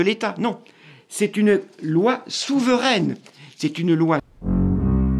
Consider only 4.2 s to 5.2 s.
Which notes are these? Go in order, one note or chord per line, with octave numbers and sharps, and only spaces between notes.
F#1
C2